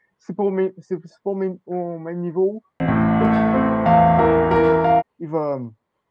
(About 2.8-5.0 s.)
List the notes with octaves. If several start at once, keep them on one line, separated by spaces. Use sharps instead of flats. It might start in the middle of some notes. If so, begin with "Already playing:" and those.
Already playing: A1 C4
A2
A3
C4
E2 F5
E3 A#4
E3 A#4
F5